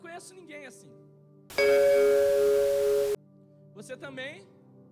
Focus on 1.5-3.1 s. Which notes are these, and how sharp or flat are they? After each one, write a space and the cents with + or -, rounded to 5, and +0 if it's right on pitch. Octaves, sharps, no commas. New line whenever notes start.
G#4 +0 C#5 +25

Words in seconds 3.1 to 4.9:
você também